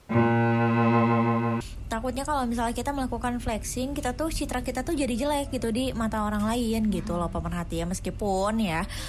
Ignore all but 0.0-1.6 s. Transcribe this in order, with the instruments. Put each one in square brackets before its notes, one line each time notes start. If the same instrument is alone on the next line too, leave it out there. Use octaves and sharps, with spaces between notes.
[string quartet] A#2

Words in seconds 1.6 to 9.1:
Takutnya kalau misalnya kita melakukan flexing kita tuh citra kita tuh jadi jelek gitu di mata orang lain gitu loh pemerhati ya. Meskipun ya